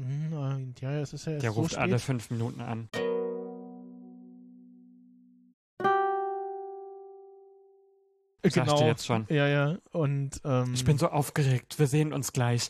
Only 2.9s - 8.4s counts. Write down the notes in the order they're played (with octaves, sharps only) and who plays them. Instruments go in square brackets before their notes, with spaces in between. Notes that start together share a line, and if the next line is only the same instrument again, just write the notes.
[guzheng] F#3 B3 A#4 D#5
[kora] F#4 G4